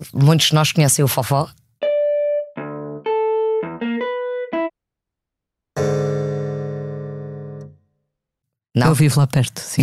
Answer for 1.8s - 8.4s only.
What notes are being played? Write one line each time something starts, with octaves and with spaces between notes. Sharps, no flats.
D5
D2
A4
E2
A#3
B4
E4
G#2 D3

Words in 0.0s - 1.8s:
muitos de nós conhecem o Fofó.